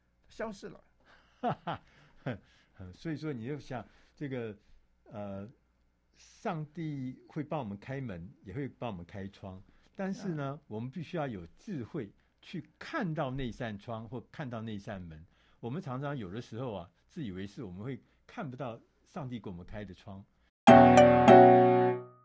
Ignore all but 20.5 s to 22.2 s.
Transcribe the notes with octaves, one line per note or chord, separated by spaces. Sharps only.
E2 B2 F#3 C#4 F#4 E5 G5
D5 F#5
B2 F#3 C#4 F#4 E5 G5